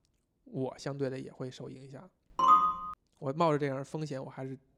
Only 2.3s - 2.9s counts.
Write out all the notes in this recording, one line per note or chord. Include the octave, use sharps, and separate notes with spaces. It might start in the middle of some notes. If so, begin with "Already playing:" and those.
C6 C#6 D#6